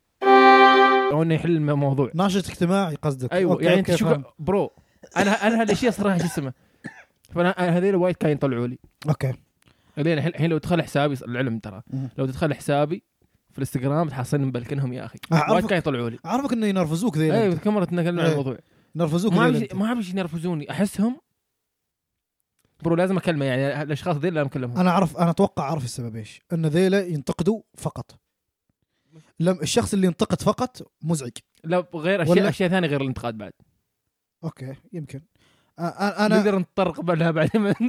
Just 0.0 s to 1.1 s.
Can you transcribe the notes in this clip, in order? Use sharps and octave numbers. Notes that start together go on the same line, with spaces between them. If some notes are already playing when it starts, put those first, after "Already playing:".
C4 G4